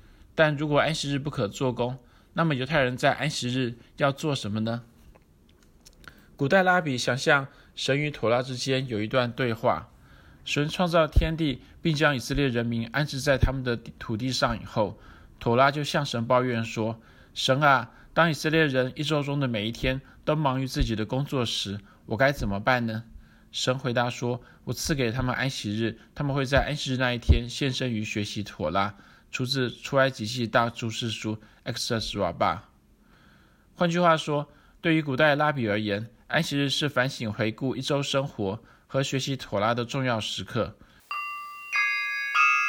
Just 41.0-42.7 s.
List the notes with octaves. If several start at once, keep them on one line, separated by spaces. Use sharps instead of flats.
D6
D6 G#6 C7 C#7 D#7
D6 D#6 F6 C#7 D#7 E7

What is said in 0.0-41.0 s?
但如果安息日不可做工，那么犹太人在安息日要做什么呢？古代拉比想象神与妥拉之间有一段对话。神创造天地，并将以色列人民安置在他们的土地上以后，妥拉就向神抱怨说：“神啊，当以色列人一周中的每一天都忙于自己的工作时，我该怎么办呢？”神回答说：“我赐给他们安息日，他们会在安息日那一天献身于学习妥拉。” 出自出埃及记大注释书 Exodus rabba。换句话说，对于古代拉比而言，安息日是反省回顾一周生活和学习妥拉的重要时刻。